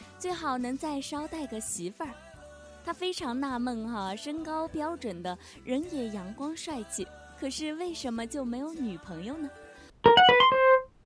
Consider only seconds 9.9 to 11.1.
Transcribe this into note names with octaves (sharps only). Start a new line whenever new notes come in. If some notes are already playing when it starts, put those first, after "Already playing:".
A#4
F#5
B4
C6
C5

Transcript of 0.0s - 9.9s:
最好能再捎带个媳妇儿。他非常纳闷哈，身高标准的人也阳光帅气，可是为什么就没有女朋友呢？